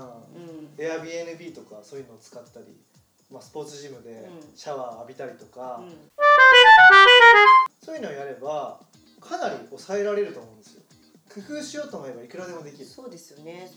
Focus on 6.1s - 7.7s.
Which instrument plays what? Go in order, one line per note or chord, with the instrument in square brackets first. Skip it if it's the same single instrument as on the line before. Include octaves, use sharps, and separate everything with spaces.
[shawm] D5
C5
B4
A5
F#5
G4
B4
A#4
G#4
C6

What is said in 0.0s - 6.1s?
うん。Airbnb とかそういうのを使ったり、まあ、スポーツジムでうん。シャワー浴びたりとか、うん。